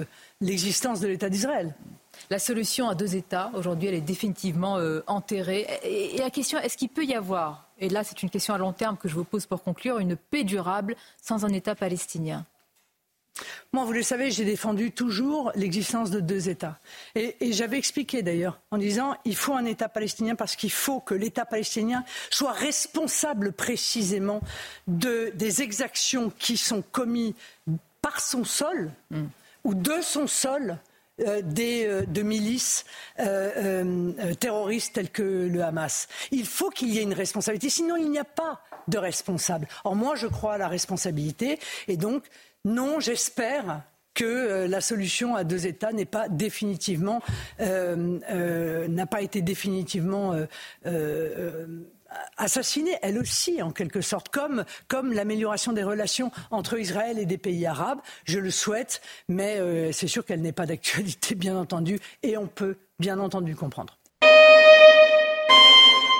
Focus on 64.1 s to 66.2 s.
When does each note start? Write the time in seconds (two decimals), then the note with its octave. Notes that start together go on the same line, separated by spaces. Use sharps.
64.22 D#5
65.49 C6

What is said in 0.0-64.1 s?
l'existence de l'État d'Israël. La solution à deux États, aujourd'hui, elle est définitivement euh, enterrée. Et, la question, est-ce qu'il peut y avoir, et là c'est une question à long terme que je vous pose pour conclure, une paix durable sans un État palestinien? Moi, vous le savez, j'ai défendu toujours l'existence de deux États. Et, j'avais expliqué d'ailleurs en disant il faut un État palestinien parce qu'il faut que l'État palestinien soit responsable précisément de, des exactions qui sont commises par son sol mm. ou de son sol des, euh, de milices euh, terroristes telles que le Hamas. Il faut qu'il y ait une responsabilité, sinon il n'y a pas de responsable. Or moi, je crois à la responsabilité, et donc non, j'espère que euh, la solution à deux États n'est pas définitivement euh, euh, n'a pas été définitivement assassinée, elle aussi, en quelque sorte, comme, comme l'amélioration des relations entre Israël et des pays arabes. Je le souhaite, mais c'est sûr qu'elle n'est pas d'actualité, bien entendu, et on peut, bien entendu, comprendre.